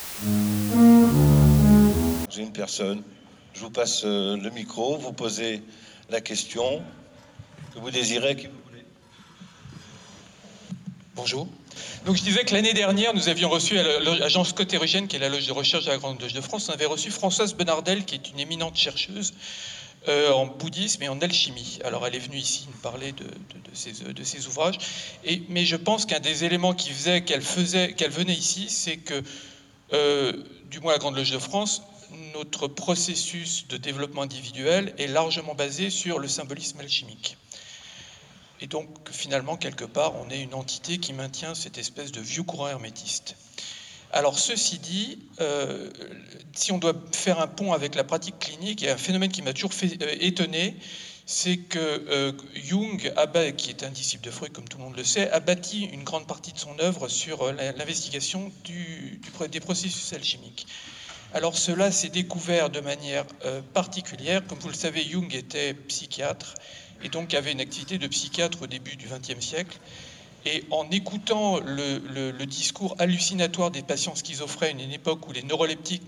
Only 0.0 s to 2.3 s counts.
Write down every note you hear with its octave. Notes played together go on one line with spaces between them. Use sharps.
G#2
A#3
D2
G#3
E2